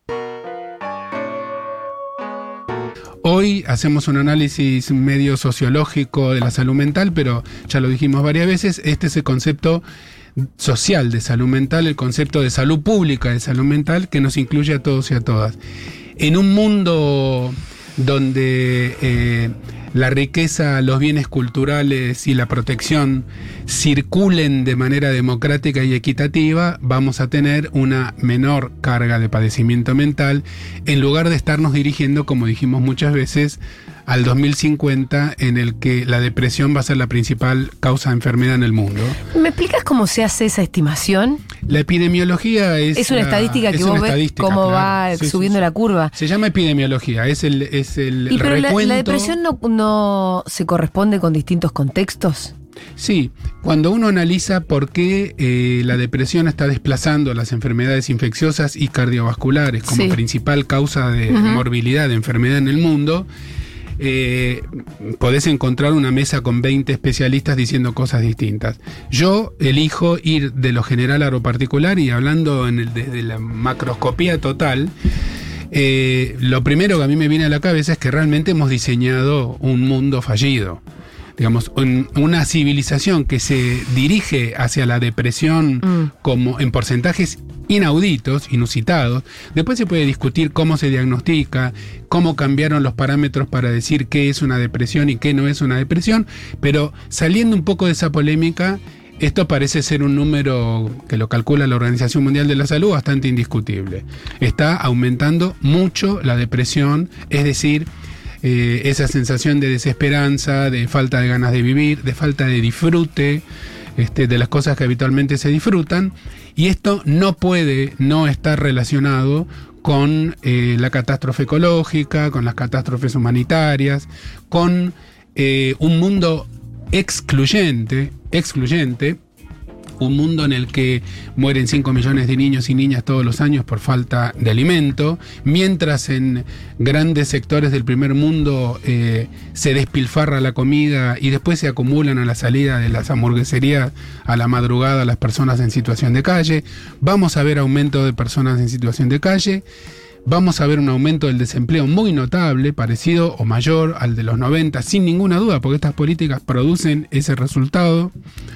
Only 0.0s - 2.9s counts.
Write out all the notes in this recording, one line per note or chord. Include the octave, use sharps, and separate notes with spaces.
B2 F#4 A#4
F3 B4 F5
G2 D5 G#5 C#6
A2 C3 D4 C#5
G#3 B3
E2 A#2 A3 A#3 F#4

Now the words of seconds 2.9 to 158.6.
Hoy hacemos un análisis medio sociológico de la salud mental, pero ya lo dijimos varias veces, este es el concepto social de salud mental, el concepto de salud pública de salud mental que nos incluye a todos y a todas. En un mundo donde eh, la riqueza, los bienes culturales y la protección circulen de manera democrática y equitativa, vamos a tener una menor carga de padecimiento mental en lugar de estarnos dirigiendo, como dijimos muchas veces, al 2050 en el que la depresión va a ser la principal causa de enfermedad en el mundo. ¿Me explicas cómo se hace esa estimación? La epidemiología es... Es una la- estadística que es vos ves cómo claro. va Sí, subiendo sí. la curva. Se llama epidemiología, es el, es el Y pero la, recuento. la depresión no, no se corresponde con distintos contextos. Sí, cuando uno analiza por qué eh, la depresión está desplazando las enfermedades infecciosas y cardiovasculares como Sí. principal causa de morbilidad de enfermedad en el mundo, eh, podés encontrar una mesa con 20 especialistas diciendo cosas distintas. Yo elijo ir de lo general a lo particular y hablando desde la macroscopía total. eh, lo primero que a mí me viene a la cabeza es que realmente hemos diseñado un mundo fallido digamos, un- una civilización que se dirige hacia la depresión Mm. como en porcentajes inauditos, inusitados. Después se puede discutir cómo se diagnostica, cómo cambiaron los parámetros para decir qué es una depresión y qué no es una depresión, pero saliendo un poco de esa polémica, esto parece ser un número que lo calcula la Organización Mundial de la Salud bastante indiscutible. Está aumentando mucho la depresión, es decir, eh, esa sensación de desesperanza, de falta de ganas de vivir, de falta de disfrute este, de las cosas que habitualmente se disfrutan. Y esto no puede no estar relacionado con eh, la catástrofe ecológica, con las catástrofes humanitarias, con eh, un mundo excluyente, excluyente, un mundo en el que mueren 5 millones de niños y niñas todos los años por falta de alimento, mientras en grandes sectores del primer mundo eh, se despilfarra la comida y después se acumulan a la salida de las hamburgueserías a la madrugada las personas en situación de calle. Vamos a ver aumento de personas en situación de calle. Vamos a ver un aumento del desempleo muy notable, parecido o mayor al de los 90, sin ninguna duda, porque estas políticas producen ese resultado.